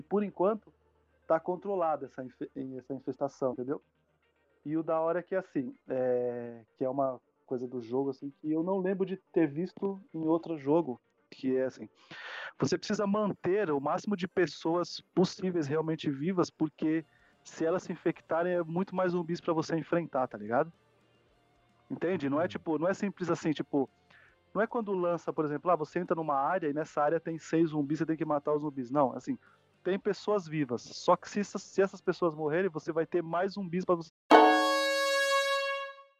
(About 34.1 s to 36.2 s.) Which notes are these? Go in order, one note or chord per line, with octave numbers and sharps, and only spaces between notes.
D#4 A4 C#5 F#5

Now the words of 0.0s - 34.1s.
Por enquanto, tá controlada essa, essa infestação, entendeu? E o da hora é que assim, é, que é uma coisa do jogo assim que eu não lembro de ter visto em outro jogo, que é assim, você precisa manter o máximo de pessoas possíveis realmente vivas, porque se elas se infectarem é muito mais zumbis pra você enfrentar, tá ligado? Entende? Não é tipo, não é simples assim, tipo, não é quando lança, por exemplo, lá você entra numa área e nessa área tem seis zumbis, você tem que matar os zumbis. Não, assim, tem pessoas vivas. Só que se essas, se essas pessoas morrerem, você vai ter mais zumbis pra você